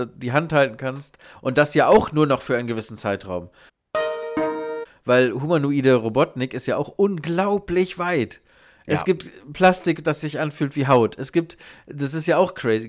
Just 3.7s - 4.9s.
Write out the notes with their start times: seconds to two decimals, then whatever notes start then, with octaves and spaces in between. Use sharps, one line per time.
3.95 A#4 D#5
4.36 D#4 A#4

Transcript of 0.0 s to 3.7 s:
die Hand halten kannst und das ja auch nur noch für einen gewissen Zeitraum.